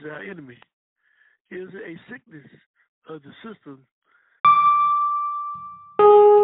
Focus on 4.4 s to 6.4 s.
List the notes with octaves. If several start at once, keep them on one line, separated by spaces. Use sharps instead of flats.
D6
G#4